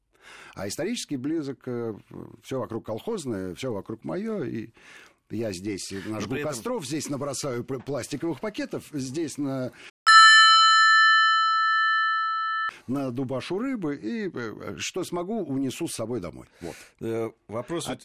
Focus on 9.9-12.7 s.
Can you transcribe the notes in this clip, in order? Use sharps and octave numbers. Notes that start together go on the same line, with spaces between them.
E6 A6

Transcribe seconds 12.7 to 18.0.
на дубашу рыбы, и э, что смогу, унесу с собой домой. Вот. Вопрос, а...